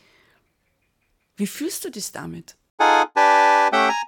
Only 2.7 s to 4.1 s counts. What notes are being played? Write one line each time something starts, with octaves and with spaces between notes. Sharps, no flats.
D#4 F4 G#4 A4 F#5 G#5
D4 G4 B4 G#5 A5
A3 C#4 G4 E5 F#5 G5
G#5 A#5